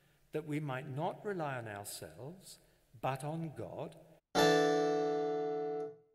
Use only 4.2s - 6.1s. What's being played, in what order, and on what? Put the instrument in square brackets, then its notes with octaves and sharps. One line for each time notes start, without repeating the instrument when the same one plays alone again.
[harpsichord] D3 E3 A5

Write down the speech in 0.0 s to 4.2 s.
that we might not rely on ourselves, but on God